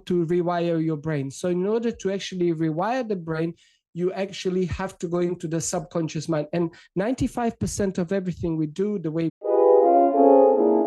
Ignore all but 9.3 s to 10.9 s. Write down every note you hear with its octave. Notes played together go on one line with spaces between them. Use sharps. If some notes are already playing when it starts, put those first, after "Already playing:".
F4 G4 G#4 B4 D#5
C#4 F4
C4 C#4 G#4 A4
A#3 D4 E4 F4 G#4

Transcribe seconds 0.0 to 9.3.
to rewire your brain. So, in order to actually rewire the brain, you actually have to go into the subconscious mind. And 95% of everything we do, the way